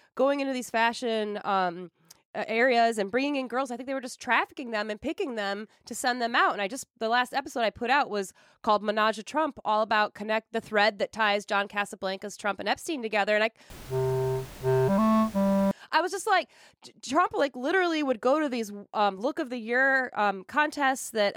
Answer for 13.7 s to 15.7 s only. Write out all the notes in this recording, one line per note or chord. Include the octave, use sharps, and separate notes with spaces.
C3
C3
G3
A3
G3